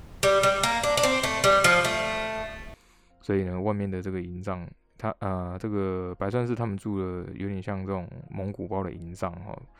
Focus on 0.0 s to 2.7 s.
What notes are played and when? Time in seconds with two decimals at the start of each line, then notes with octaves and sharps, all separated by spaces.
0.23 G3
0.43 G3
0.63 A#3
0.83 D4
0.97 D4
1.03 C4
1.23 A3
1.44 G3
1.64 F3
1.84 A3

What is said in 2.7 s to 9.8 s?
所以呢，外面的这个营帐，他啊，这个白川氏他们住的有点像这种蒙古包的营帐哈，